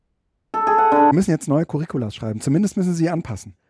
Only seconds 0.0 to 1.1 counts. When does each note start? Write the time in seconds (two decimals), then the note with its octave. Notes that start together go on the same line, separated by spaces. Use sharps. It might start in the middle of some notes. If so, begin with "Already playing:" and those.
0.54 A4
0.67 G#4
0.78 F#5
0.92 D3